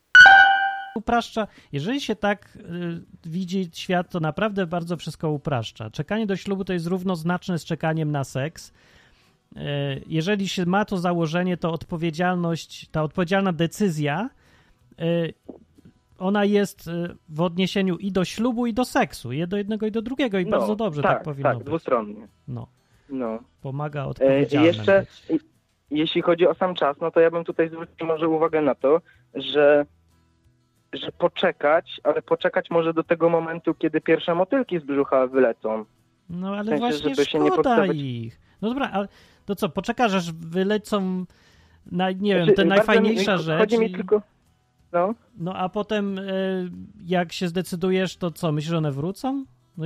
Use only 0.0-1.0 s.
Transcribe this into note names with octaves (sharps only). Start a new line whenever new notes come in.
F#6
G6
G5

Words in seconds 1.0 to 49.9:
upraszcza. Jeżeli się tak y, widzi świat, to naprawdę bardzo wszystko upraszcza. Czekanie do ślubu to jest równoznaczne z czekaniem na seks. Y, jeżeli się ma to założenie, to odpowiedzialność, ta odpowiedzialna decyzja y, ona jest y, w odniesieniu i do ślubu, i do seksu. I do jednego, i do drugiego. I no, bardzo dobrze tak, tak powinno tak, być. dwustronnie. No. no. Pomaga odpowiedzialnie. E, jeszcze, być. jeśli chodzi o sam czas, no to ja bym tutaj zwrócił może uwagę na to, że że poczekać, ale poczekać może do tego momentu, kiedy pierwsze motylki z brzucha wylecą. No ale w sensie, właśnie żeby szkoda się nie ich. No dobra, ale to co, poczekasz aż wylecą, na, nie znaczy, wiem, te najfajniejsza mi, rzecz. Chodzi mi tylko... No. no a potem e, jak się zdecydujesz, to co, myślisz, że one wrócą? No